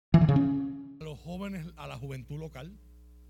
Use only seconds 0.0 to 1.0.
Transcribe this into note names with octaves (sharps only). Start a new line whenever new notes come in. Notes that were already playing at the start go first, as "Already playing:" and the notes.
E3
D3
C#3
C#4